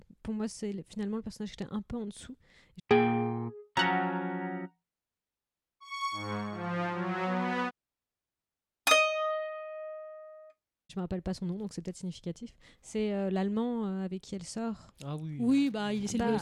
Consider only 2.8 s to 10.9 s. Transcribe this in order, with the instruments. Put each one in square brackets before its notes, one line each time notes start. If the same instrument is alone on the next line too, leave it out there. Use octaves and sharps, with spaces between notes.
[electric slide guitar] A#2 A#3 G5 [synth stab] G#4
[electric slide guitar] F3 F#3 C#4 [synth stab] F#5 A#5
[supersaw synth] C#6
G#2
F3
F#3
B3
[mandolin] D#5 D#6